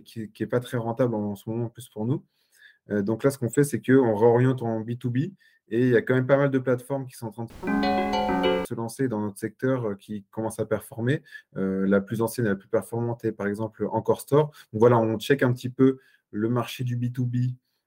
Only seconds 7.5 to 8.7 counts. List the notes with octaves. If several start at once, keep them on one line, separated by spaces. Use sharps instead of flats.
F#3
G#3 C#4
G#4 C#5 F#5
F#4
C5 F#5 A5
F#3 C#4
F#4 A4 C5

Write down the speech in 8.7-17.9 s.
se lancer dans notre secteur euh, qui commencent à performer. la plus ancienne et la plus performante est par exemple Encore Store. Donc voilà, on check un petit peu le marché du B2B